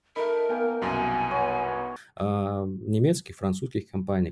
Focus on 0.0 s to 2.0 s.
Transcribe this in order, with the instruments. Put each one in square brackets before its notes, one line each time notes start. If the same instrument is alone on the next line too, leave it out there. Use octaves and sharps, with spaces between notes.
[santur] A3 D#4 [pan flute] A#4 [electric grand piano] B5
[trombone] A#3 [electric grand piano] B3 [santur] G5 G#5
[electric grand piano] C2 F#2 B2 [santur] G5 [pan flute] G#5
[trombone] B3 [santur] C#5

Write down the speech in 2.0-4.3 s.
немецких, французских компаний.